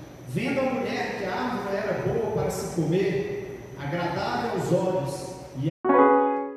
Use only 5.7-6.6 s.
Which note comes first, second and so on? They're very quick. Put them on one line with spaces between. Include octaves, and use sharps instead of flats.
F#4 C#4 B4 G#4